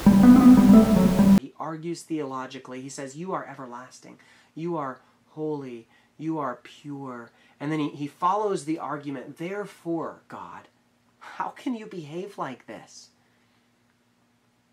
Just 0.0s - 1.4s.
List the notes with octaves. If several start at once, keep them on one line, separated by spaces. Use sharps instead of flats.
G3
B3
C4
B3
G3
G3
A3
F#3
G3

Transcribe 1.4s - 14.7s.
He argues theologically. He says, You are everlasting. You are holy. You are pure. And then he, he follows the argument, Therefore, God, how can you behave like this?